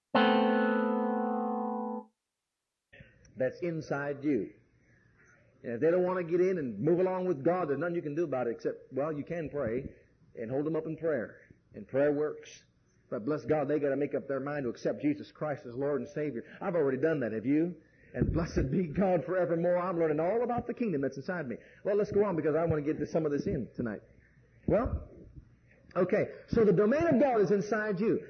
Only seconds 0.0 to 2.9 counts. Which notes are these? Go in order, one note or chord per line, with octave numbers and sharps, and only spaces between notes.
A3 B3 C4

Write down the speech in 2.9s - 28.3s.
That's inside you. And if they don't want to get in and move along with God, there's nothing you can do about it except, well, you can pray and hold them up in prayer. And prayer works. But bless God, they got to make up their mind to accept Jesus Christ as Lord and Savior. I've already done that. Have you? And blessed be God forevermore. I'm learning all about the kingdom that's inside me. Well, let's go on because I want to get to some of this in tonight. Well, okay. So the domain of God is inside you.